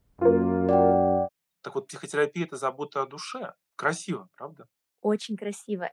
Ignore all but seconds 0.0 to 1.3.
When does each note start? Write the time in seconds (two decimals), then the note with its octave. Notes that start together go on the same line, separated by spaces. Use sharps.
0.21 F#2 A#3 F4
0.69 D5 F#5 G5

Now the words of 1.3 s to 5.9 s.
Так вот, психотерапия– это забота о душе. Красиво, правда? Очень красиво.